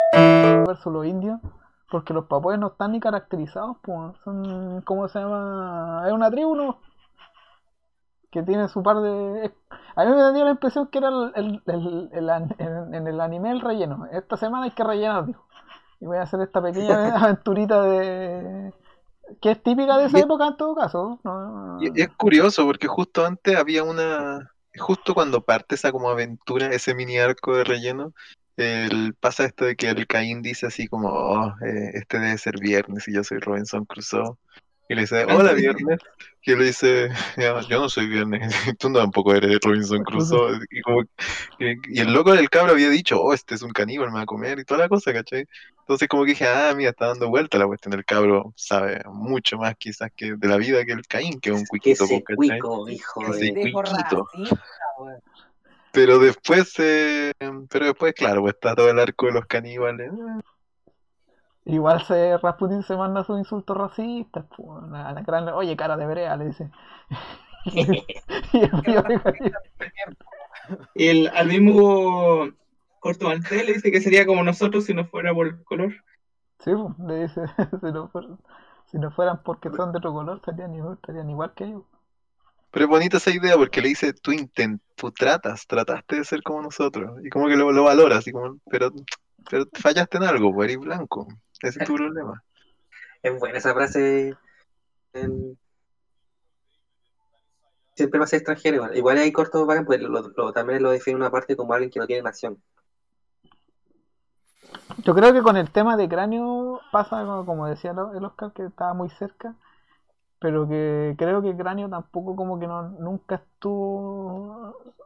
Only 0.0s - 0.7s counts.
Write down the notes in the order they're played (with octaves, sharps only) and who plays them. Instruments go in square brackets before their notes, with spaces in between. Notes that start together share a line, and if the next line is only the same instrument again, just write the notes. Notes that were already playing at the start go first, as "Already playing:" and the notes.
Already playing: [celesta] E5 F5
[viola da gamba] E3 [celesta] D5
[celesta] A4